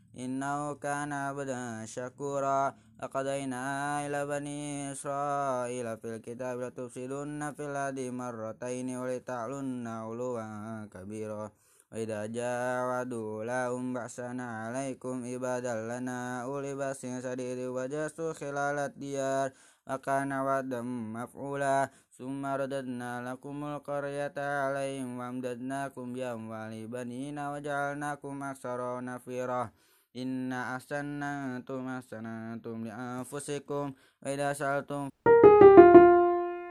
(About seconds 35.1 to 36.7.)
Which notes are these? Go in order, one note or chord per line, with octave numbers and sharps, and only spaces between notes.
A#4
G#4
G4
F4
F4